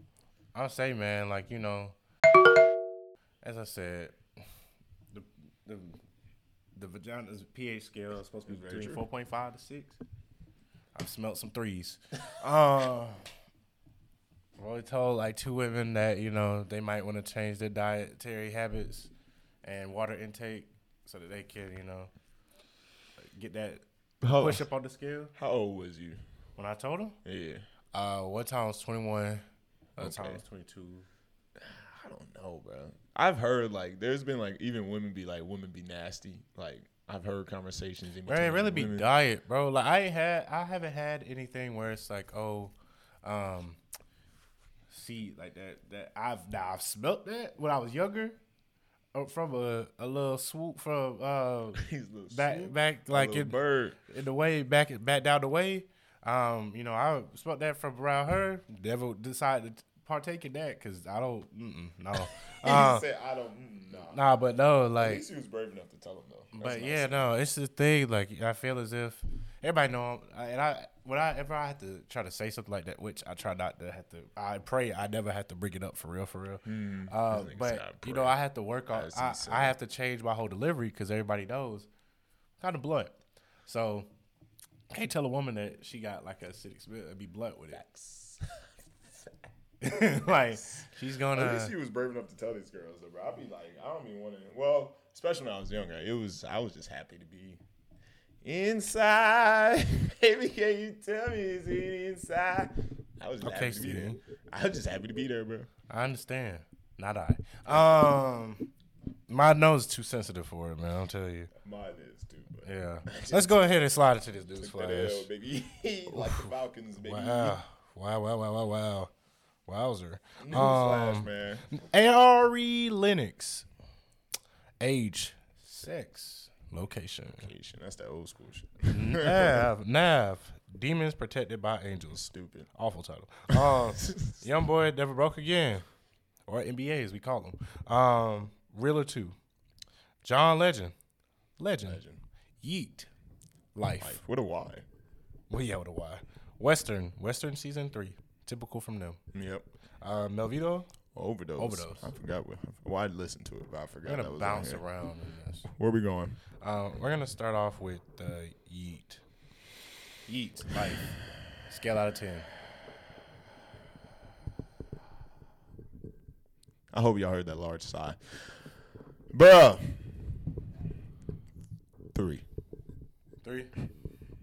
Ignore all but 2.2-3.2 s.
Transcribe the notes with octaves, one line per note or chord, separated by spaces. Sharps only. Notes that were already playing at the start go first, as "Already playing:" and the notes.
E5
F#4
A#4
E5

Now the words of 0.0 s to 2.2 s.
I'll say, man, like you know,